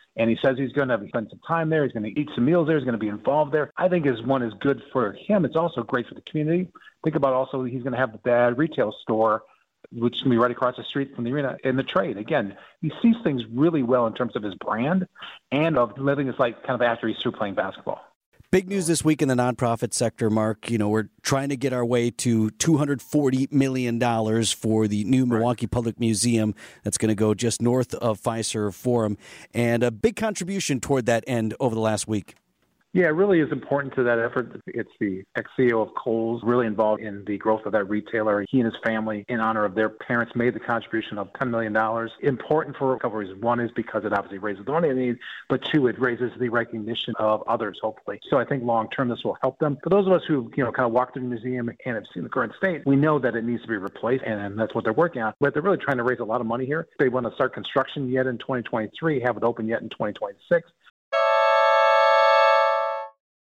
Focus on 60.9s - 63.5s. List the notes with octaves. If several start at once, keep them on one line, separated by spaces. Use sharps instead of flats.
C#5 D5 E5 A5